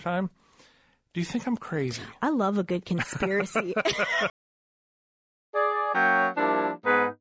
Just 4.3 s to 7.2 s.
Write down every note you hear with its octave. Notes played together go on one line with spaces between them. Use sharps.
G#4 D5
F#3 A#3 C#4 C#5 G5
F3 G3 A#3 D4 E4
G#2 B3 D#4 B4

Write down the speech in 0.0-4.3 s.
time. Do you think I'm crazy? I love a good conspiracy.